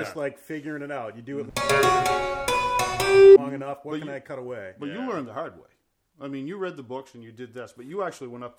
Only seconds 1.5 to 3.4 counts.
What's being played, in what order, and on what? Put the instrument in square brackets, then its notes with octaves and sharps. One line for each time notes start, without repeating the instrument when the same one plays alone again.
[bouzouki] C#4
C#3
F#4
C#4
B4
F#4
G4